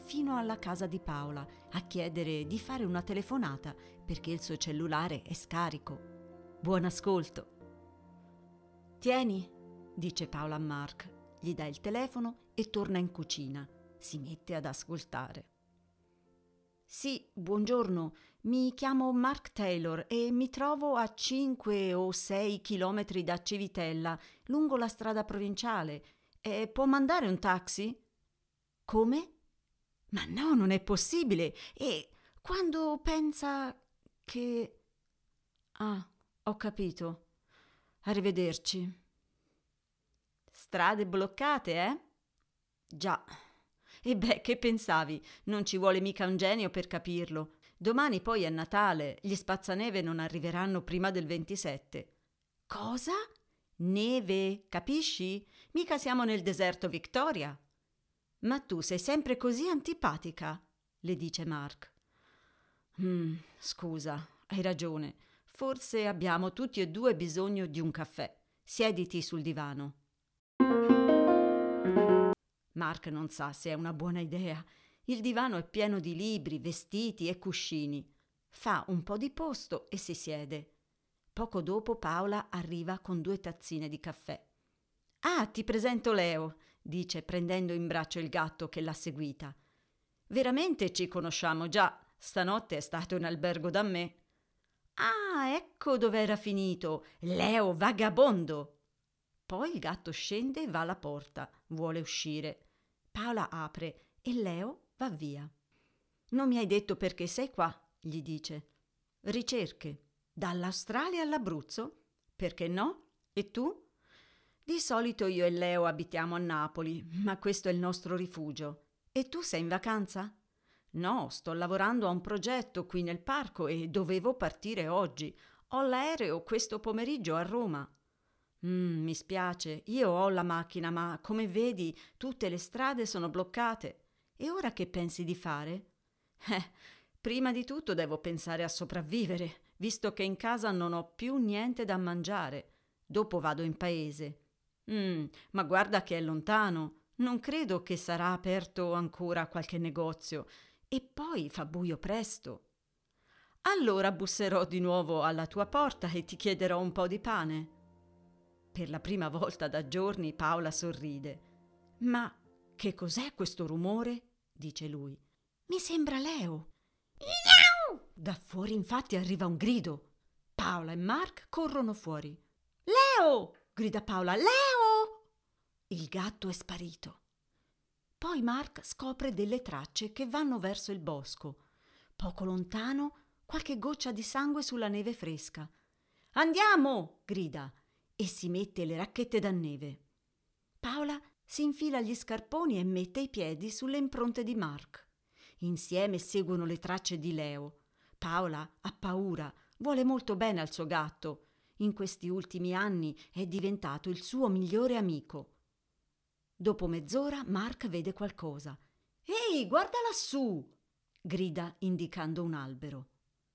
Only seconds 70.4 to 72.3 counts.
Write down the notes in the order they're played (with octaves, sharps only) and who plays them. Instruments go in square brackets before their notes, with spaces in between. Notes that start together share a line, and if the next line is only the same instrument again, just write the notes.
[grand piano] C4
A#3
C4
D#4
F4
F#3
G#3
F#3